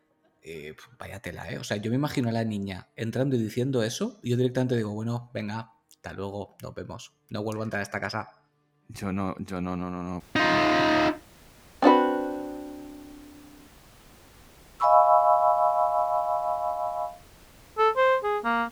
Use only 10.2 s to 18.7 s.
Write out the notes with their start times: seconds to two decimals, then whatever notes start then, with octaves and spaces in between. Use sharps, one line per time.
10.36 D#4 F4
11.82 C4 D4 F#4 B4
14.80 D#5 F5 G#5 B5 C#6 E6
17.78 A4
17.97 C5
18.24 G#4
18.45 A#3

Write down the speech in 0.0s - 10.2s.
Eh, vaya ¿eh? O sea, yo me imagino a la niña entrando y diciendo eso, y yo directamente digo, bueno, venga, hasta luego, nos vemos. No vuelvo a entrar a esta casa. Yo no, yo no, no, no, no.